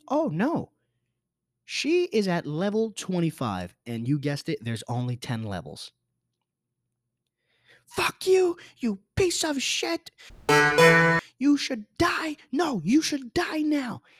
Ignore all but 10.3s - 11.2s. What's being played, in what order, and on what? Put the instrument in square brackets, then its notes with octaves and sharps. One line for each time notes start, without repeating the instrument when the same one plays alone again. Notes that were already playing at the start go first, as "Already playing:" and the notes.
[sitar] D3 [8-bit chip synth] A4
[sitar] E3 [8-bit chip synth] B4